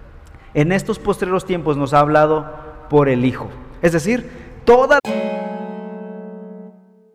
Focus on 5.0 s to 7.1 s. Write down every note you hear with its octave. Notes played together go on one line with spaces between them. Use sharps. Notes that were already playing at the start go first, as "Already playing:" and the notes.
F#3 G#3 A3 G#5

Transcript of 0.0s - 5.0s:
en estos postreros tiempos nos ha hablado por el Hijo. Es decir, toda